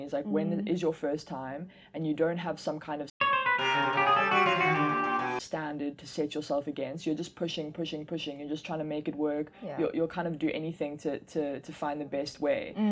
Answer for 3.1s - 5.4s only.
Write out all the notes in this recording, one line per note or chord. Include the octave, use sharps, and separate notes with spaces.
C#5
C5
B4
C3 A#4
C#3
C3
C#3 G4
G#4
G3 A4
G3 F#4
F#3 F4
F3
D#3 F#4
D3 G4
A#2
A#2
B2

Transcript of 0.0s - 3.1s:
Is like when it is your first time and you don't have some kind of